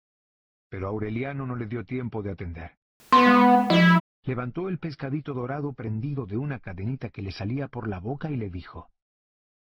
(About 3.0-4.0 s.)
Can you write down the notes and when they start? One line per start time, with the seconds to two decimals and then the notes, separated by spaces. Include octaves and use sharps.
3.12 B3 C6
3.26 G#3
3.70 F3 E4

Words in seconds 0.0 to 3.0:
Pero Aureliano no le dio tiempo de atender.